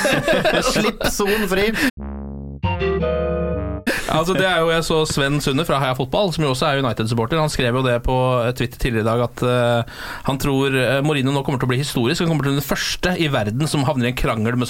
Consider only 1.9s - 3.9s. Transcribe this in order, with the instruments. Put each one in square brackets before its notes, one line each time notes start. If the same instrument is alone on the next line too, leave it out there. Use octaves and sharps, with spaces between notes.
[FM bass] C#2
[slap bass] F#2 [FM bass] F3 [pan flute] A#5
[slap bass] D2 E3 G#3 [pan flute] G4
[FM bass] F3 [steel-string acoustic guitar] A4 D#5 [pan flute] B4
[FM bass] G2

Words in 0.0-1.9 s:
Slipp sonen fri.